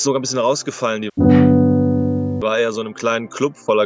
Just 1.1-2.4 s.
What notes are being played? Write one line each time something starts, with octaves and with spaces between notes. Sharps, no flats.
G2 D3 F#3 B3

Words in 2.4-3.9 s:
war eher so in einem kleinen Club voller